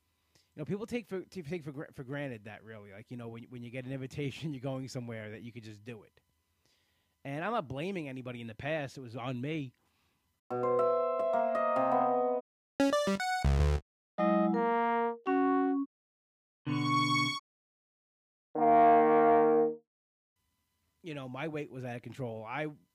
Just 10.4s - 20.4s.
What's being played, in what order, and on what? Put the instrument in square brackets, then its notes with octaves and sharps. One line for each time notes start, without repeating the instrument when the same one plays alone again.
[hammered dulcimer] B2
C5
E5
E5
A#3
D#5
C3
B3
[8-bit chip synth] C#4
D5
G3
F#5
C#2
D2
[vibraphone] F#3 G#3 E4 [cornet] D#5
[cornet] A#3 [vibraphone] A#4
[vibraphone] C#4 [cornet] F#4
[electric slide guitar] B2 D3 [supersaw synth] C#6
[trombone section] D#3 A#3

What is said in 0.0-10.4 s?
You know, people take for take for for granted that really, like you know, when when you get an invitation, you're going somewhere that you could just do it. And I'm not blaming anybody in the past. It was on me.